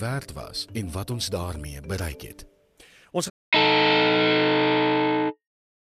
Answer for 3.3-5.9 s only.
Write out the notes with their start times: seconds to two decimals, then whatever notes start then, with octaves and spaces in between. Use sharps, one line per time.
3.54 D#4 A4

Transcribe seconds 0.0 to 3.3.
werd was en wat ons daarmee bereik het. Ons